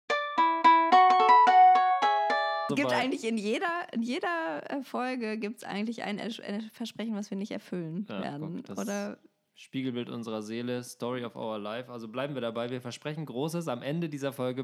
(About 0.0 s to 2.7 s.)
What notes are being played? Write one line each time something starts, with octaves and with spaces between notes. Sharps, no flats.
D5 D6
E4
E4
F#4 C#6
C#6
A4
B5
F#4 F#5
C#5
G#4 E5
D5